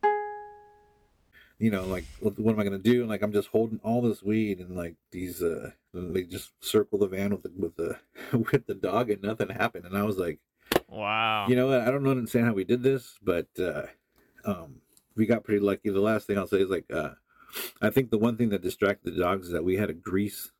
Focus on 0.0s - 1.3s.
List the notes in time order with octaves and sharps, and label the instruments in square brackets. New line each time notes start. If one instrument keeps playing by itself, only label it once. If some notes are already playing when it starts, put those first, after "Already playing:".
[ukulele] G#4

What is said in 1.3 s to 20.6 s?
you know, like, what, what am I gonna do? And like, I'm just holding all this weed, and like these, uh, they just circle the van with the with the with the dog, and nothing happened. And I was like, "Wow." You know, I don't understand how we did this, but uh, um, we got pretty lucky. The last thing I'll say is like, uh, I think the one thing that distracted the dogs is that we had a grease